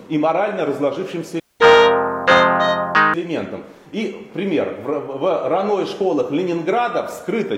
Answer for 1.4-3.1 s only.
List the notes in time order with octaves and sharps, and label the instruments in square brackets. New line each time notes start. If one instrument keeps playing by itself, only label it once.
[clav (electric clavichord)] F2 C3 F3 G#3 [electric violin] A#4
[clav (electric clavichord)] F2 C3 F3 G#3 [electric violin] C5
[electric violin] D#5
[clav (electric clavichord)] D#3 G#3 D#4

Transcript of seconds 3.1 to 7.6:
элементом. И пример. В, в РАНО школах Ленинграда вскрыто